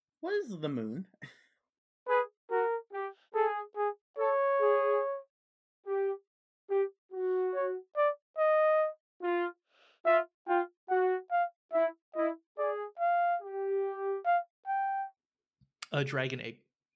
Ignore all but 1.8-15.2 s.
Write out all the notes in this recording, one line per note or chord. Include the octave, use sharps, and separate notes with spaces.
G#4 B4
F#4 A#4
G4
G#4 A4
G#4
A4 C#5
G#4
G4
G4
F#4
C#5
D5
D#5
F4
F4 E5
F4 G5
F#4 F#5
F5
E4 E5
E4 D#5
G#4 D5
F5
G4
F5
G5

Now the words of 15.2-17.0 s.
A dragon egg.